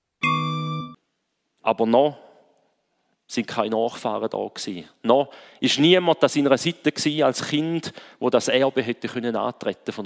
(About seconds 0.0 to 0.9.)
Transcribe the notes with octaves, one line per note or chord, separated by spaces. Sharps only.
D#3 B3 C#6 D6 C7 D#7